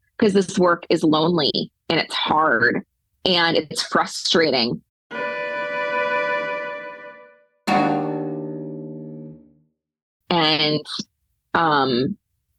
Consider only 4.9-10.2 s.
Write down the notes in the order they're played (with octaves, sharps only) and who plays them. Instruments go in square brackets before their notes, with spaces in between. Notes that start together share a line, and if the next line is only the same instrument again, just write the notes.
[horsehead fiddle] B4 D5
[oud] D#2 D4 F#4